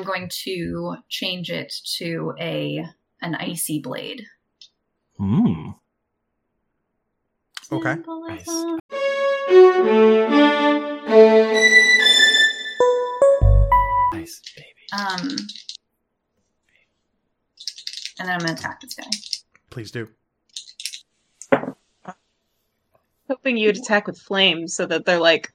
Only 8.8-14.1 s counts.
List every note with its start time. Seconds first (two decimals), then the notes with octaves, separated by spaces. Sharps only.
8.94 C#5
9.50 F#4
9.85 A3
10.33 D4
11.08 A3
11.56 B6
12.02 A6
12.80 B4
13.22 C#5
13.42 G1
13.72 B5